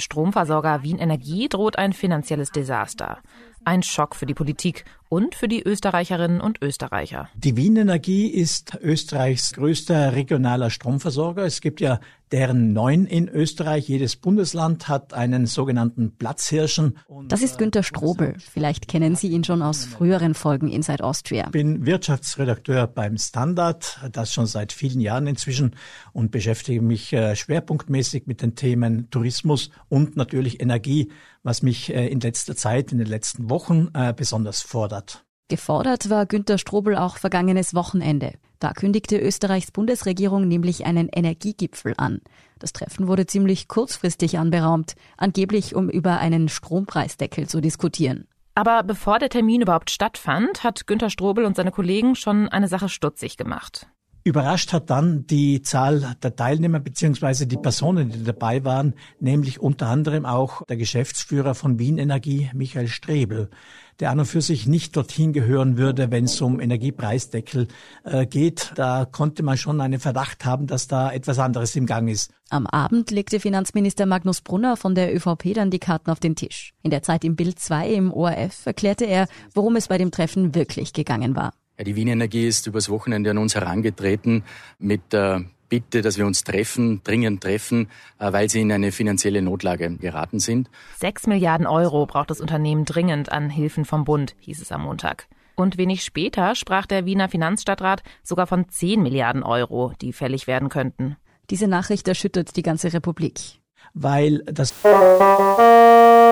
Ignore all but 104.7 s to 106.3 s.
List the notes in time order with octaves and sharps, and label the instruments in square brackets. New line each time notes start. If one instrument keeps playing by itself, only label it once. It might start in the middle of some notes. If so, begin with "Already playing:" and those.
[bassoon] G#3
G3
F#3
G3
G3
A#3